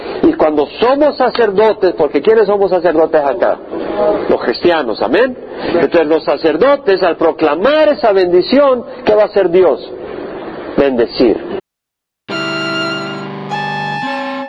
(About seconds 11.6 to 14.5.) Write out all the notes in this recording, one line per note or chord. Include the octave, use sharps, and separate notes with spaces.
D2 G3 E4 F6
G#5 A5
C4 C#5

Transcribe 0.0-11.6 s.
y cuando cuando somos sacerdotes, porque ¿quiénes somos sacerdotes acá? Los cristianos, amén. Entonces los sacerdotes al proclamar esa bendición, ¿qué va a hacer Dios? Bendecir,